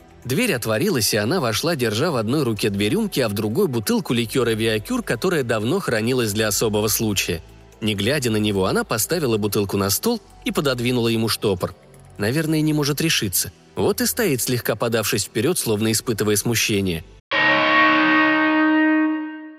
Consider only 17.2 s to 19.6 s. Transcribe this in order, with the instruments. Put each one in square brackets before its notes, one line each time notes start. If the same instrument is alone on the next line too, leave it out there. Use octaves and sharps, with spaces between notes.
[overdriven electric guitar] D#4 C#5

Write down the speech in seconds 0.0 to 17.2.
Дверь отворилась, и она вошла, держа в одной руке две рюмки, а в другой бутылку ликера «Виакюр», которая давно хранилась для особого случая. Не глядя на него, она поставила бутылку на стол и пододвинула ему штопор. Наверное, не может решиться. Вот и стоит, слегка подавшись вперед, словно испытывая смущение.